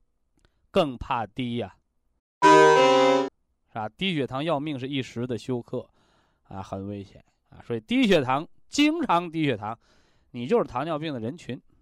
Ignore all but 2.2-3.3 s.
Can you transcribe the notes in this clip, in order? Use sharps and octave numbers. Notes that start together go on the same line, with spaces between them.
D#3 G4 B5
C#3 C4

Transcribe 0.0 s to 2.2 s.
更怕低呀，